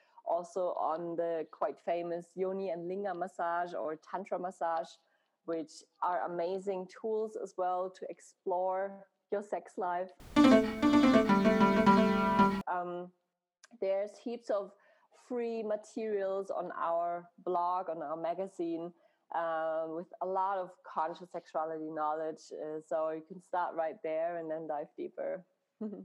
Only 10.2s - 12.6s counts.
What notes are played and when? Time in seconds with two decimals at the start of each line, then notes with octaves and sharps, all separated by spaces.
10.36 D4
10.44 C4
10.51 A3
10.82 D4
10.93 D4
11.03 C4
11.13 A3
11.29 G3
11.45 A3
11.60 G3
11.76 A3
11.86 G3
11.97 A3
12.39 G3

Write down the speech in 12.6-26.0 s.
Um, there's heaps of free materials on our blog, on our magazine, uh, with a lot of conscious sexuality knowledge. Uh, so you can start right there and then dive deeper.